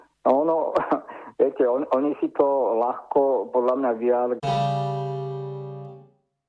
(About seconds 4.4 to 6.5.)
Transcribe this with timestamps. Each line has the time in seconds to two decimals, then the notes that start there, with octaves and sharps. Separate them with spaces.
4.43 C#3 G3